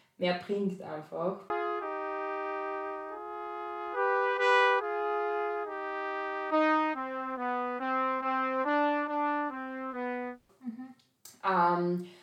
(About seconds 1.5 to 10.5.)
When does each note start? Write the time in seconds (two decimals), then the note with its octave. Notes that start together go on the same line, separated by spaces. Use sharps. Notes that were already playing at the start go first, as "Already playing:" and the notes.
Already playing: F4 G#4
1.81 D#4 G4
3.10 F4 G#4
3.95 G4 B4
4.38 G4 B4
4.80 F4 G#4
5.65 D#4 G4
6.51 D#4
6.95 C4
7.37 B3
7.79 C4
8.22 C4
8.65 D4
9.08 D4
9.50 C4
9.93 B3